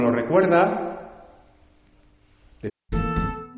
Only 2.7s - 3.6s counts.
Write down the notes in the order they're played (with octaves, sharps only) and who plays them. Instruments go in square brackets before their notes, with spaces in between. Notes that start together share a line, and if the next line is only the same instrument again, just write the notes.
[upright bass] E3 A#3 [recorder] A4
[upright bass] B3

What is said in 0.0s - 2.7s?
lo recuerda. De